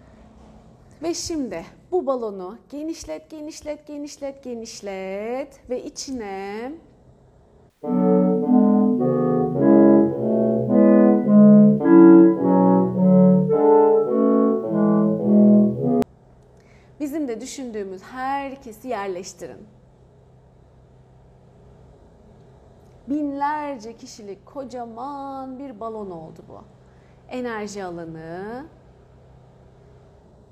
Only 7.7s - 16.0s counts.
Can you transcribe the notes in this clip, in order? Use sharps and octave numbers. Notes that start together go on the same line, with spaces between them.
D3 F#3 B3 D4 A4
D3 G#3 B3
D2 C#3 E3 B3 F#4
F#2 C#3 G#3 C#4 E4
C#2 B2 A3
C#3 G#3 B3 E4 B4
D2 D3 G#3
D3 F#3 C#4 E4
E2 B2 F#3 C#4 F#4
D2 D3 F#3
D3 G#3 D4 A4
B2 A3 C#4 F#4 A4
A2 E3 G#3
E2 B2 G#3
C#2 C#3 E3 B3